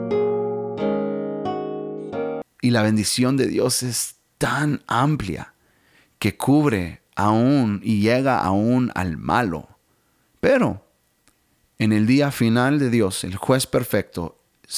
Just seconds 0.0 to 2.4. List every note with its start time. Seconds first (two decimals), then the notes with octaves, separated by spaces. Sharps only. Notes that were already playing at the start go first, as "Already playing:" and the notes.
Already playing: A#2 F#3 A#3
0.11 G#4
0.78 D#3 G#3 C#4
1.45 F#4
2.12 D#3 A#3 C#4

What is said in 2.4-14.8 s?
y la bendición de Dios es tan amplia que cubre aún y llega aún al malo. Pero en el día final de Dios, el juez perfecto,